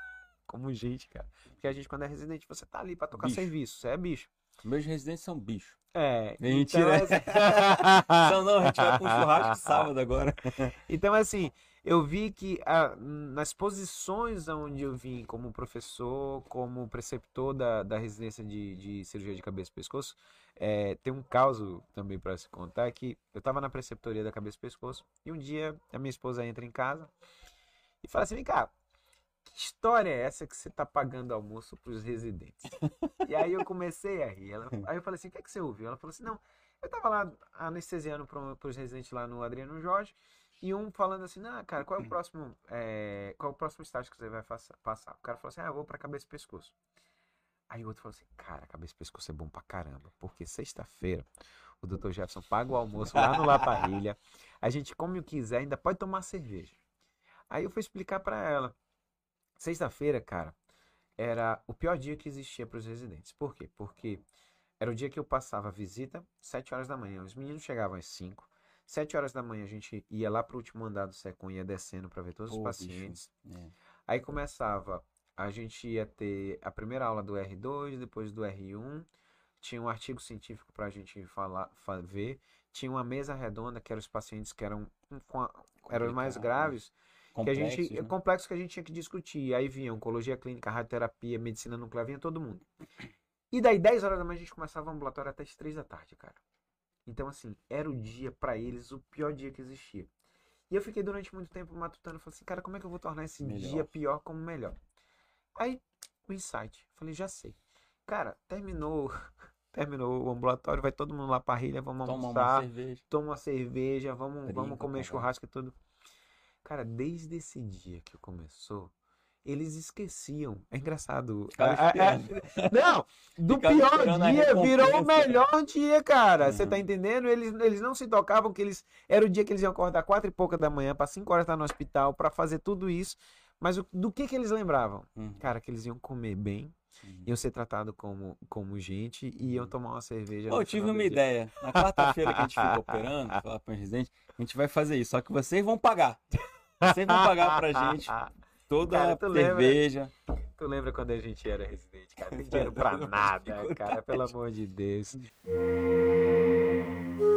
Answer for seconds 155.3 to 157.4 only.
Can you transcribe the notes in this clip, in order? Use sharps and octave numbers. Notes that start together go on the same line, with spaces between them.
F2 F3 A#4
G#4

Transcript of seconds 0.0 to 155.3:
como gente, cara. Porque a gente, quando é residente, você tá ali pra tocar Bicho. serviço, você é bicho. Meus residentes são bichos. É, Mentira. então, assim- Não, não, a gente vai com um churrasco sábado agora. Então, assim, eu vi que ah, nas posições onde eu vim como professor, como preceptor da, da residência de, de cirurgia de cabeça e pescoço, é, tem um caso também para se contar que eu estava na preceptoria da cabeça e pescoço e um dia a minha esposa entra em casa e fala assim: vem cá, que história é essa que você está pagando almoço para os residentes? e aí eu comecei a rir. Ela- aí eu falei assim: o que é que você ouviu? Ela falou assim: não, eu estava lá anestesiando para os residentes lá no Adriano Jorge. E um falando assim, ah, cara, qual é o próximo, é, qual é o próximo estágio que você vai passar? O cara falou assim, ah, eu vou pra cabeça e pescoço. Aí o outro falou assim, cara, cabeça e pescoço é bom pra caramba, porque sexta-feira o Dr. Jefferson paga o almoço lá no La Parrilha, a gente come o que quiser, ainda pode tomar cerveja. Aí eu fui explicar pra ela. Sexta-feira, cara, era o pior dia que existia para os residentes. Por quê? Porque era o dia que eu passava a visita, 7 horas da manhã. Os meninos chegavam às 5. 7 horas da manhã a gente ia lá pro último andar do Secom, ia descendo para ver todos os Pô, pacientes. É. Aí começava, a gente ia ter a primeira aula do R2, depois do R1, tinha um artigo científico pra gente falar, fa- ver, tinha uma mesa redonda que eram os pacientes que eram, a- eram os mais Complicado. Que a gente, né? complexo que a gente tinha que discutir. Aí vinha oncologia clínica, radioterapia, medicina nuclear, vinha todo mundo. E daí 10 horas da manhã a gente começava o ambulatório até as 3 da tarde, cara. Então assim, era o dia pra eles o pior dia que existia. E eu fiquei durante muito tempo matutando, falei assim, cara, como é que eu vou tornar esse Melhor. dia pior como melhor? Aí o insight, falei, já sei. Cara, terminou, terminou o ambulatório, vai todo mundo lá pra rilha, vamos Toma almoçar uma cerveja. toma uma cerveja, vamos, vamos comer conversa. churrasco e tudo. Cara, desde esse dia que começou, eles esqueciam. É engraçado. Ah, esperando. não, do Ficava pior dia virou o melhor dia, cara. Você Uhum. tá entendendo? Eles, eles não se tocavam que eles era o dia que eles iam acordar quatro e pouca da manhã para cinco horas estar no hospital para fazer tudo isso. Mas o- do que que eles lembravam? Uhum. Cara, que eles iam comer bem, Uhum. iam ser tratados como, como gente e iam tomar uma cerveja. Pô, eu tive uma dia. ideia. Na quarta-feira que a gente fica operando, falar para os residentes, a gente vai fazer isso. Só que vocês vão pagar. Vocês vão pagar pra gente toda Cara, a tu lembra? cerveja. Tu lembra quando a gente era residente, cara? Tem dinheiro pra nada, cara, pelo amor de Deus.